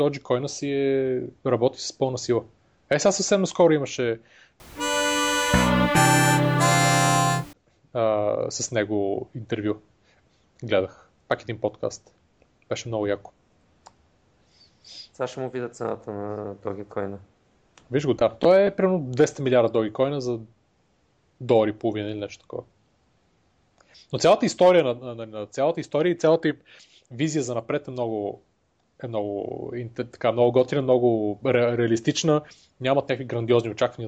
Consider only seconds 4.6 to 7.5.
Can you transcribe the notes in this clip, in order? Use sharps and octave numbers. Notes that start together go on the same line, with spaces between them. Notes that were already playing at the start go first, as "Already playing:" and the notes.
D4 B4
B1
C3 E3 G5 A5
C4 F4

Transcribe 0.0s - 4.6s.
Dogecoin си е... работи с пълна сила. Е, сега съвсем наскоро имаше